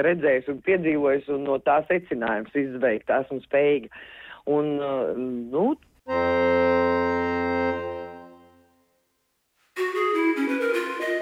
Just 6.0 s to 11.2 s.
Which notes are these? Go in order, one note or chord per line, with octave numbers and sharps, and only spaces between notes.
F2 C4 C5 A#5
F#4
G#4
E4
C#4
B4
A#4
F4
D#5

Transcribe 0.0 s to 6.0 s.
redzējis un piedzīvojis un no tā secinājums izveikt esmu spējīga. Un, nu,